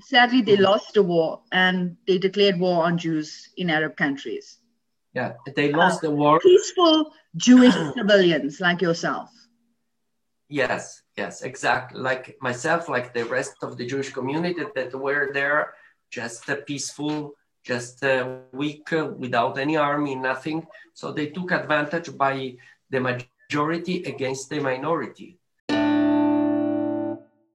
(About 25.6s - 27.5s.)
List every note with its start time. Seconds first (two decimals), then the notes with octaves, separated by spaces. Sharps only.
25.69 A2 D4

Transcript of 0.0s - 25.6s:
Sadly, they lost the war and they declared war on Jews in Arab countries. Yeah, they lost uh, the war. Peaceful Jewish civilians like yourself. Yes, yes, exactly. Like myself, like the rest of the Jewish community that were there, just uh, peaceful, just a weak, uh, without any army, nothing. So they took advantage by the majority against the minority,